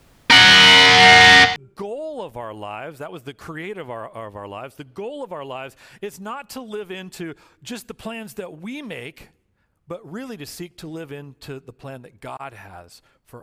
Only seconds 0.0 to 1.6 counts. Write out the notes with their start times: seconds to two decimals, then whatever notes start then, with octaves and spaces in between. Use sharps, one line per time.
0.30 A#4 F#5